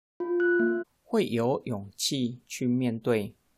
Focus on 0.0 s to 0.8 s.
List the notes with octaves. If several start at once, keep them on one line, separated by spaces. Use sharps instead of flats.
F4
F#6
A#3